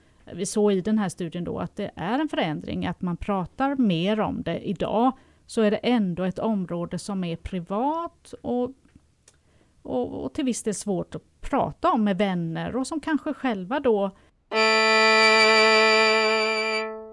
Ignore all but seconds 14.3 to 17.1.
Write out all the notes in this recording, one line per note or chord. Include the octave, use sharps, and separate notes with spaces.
A3 D7